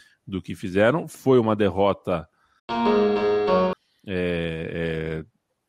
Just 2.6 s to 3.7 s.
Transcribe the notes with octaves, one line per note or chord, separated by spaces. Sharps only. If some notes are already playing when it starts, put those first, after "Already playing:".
A#2 A#3
G#2 G#3
G#2 G#3
F#2 F#3